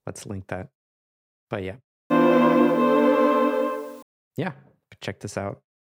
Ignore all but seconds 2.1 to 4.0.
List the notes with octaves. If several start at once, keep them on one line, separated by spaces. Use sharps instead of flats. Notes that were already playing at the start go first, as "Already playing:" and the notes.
Already playing: E3 B3 D4 F4 C5
B3 D4 A4 C5